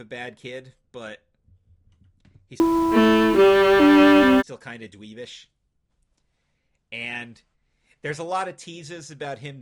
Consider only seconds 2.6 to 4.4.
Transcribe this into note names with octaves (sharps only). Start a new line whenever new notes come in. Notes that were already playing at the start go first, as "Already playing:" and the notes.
Already playing: E4
A3
G3 G4
D4
C4